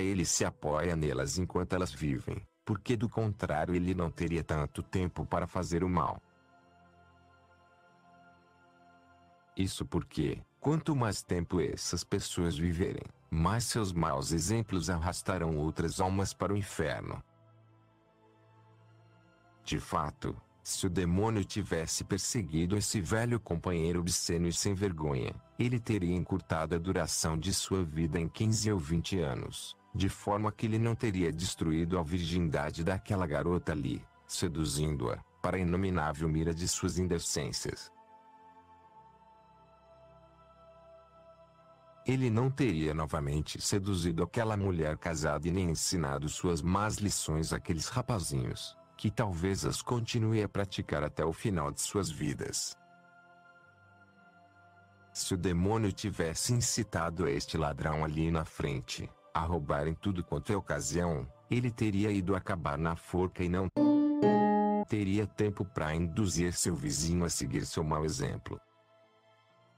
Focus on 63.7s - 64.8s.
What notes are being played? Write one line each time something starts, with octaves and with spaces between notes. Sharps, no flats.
D4
G#3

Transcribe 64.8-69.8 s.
teria tempo para induzir seu vizinho a seguir seu mau exemplo.